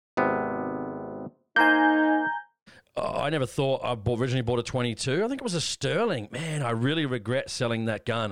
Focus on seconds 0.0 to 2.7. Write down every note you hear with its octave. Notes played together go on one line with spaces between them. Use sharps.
G#1 C3 B3
A#3 D#4 C5 G#5 A#5 G6